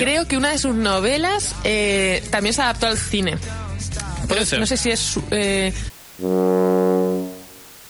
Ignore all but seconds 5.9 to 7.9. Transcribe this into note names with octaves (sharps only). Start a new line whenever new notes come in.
F#2